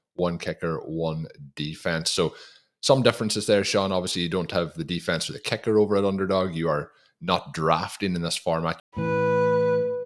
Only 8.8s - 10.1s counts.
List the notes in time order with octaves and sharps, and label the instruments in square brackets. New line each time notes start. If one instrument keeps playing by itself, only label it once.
[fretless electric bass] A2 E3 [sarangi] B4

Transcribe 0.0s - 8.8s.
one kicker, one defense. So some differences there, Sean. Obviously, you don't have the defense or the kicker over at underdog. You are not drafting in this format.